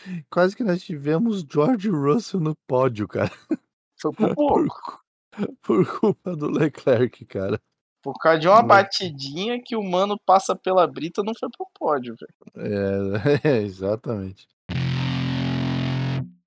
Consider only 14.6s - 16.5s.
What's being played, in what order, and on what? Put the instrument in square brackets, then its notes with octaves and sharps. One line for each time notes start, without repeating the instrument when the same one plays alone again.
[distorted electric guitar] F2 C3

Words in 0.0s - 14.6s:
quase que nós tivemos George Russell no pódio, cara. Foi por pouco. Por, por culpa do Leclerc, cara. Por causa de uma Mas- batidinha que o mano passa pela brita, não foi pro pódio, velho. É, é, exatamente.